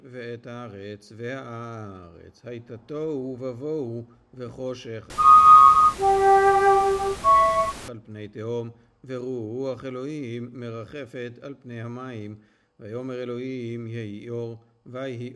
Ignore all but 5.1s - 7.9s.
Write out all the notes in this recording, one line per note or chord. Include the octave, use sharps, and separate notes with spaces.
C#6 D#6
G4
E5 C#6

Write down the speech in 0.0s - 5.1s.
ואת הארץ והארץ. הייתה תוהו ובוהו וחושך